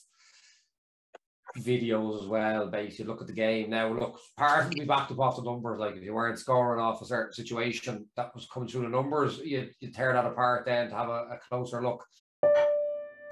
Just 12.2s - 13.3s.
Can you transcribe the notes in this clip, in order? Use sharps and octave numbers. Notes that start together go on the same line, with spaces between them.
D5